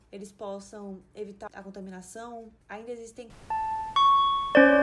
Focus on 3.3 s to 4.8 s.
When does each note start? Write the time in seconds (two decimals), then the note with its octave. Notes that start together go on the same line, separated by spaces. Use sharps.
3.50 A5
3.96 C#6
4.55 C#4 C5 D5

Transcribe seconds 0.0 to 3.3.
eles possam evitar a contaminação. Ainda existem